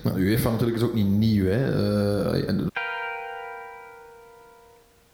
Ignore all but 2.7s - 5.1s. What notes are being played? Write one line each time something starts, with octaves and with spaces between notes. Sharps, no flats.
A#4 B4 F5 G5